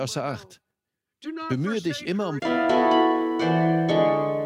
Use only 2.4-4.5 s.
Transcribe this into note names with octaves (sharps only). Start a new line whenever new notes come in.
B3 E4 D5 F5
B3 E4 F#4 A4
B5
E3 C5 D5 F#5
D3 G#3 C#6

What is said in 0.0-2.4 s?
außer Acht. Bemühe dich immer um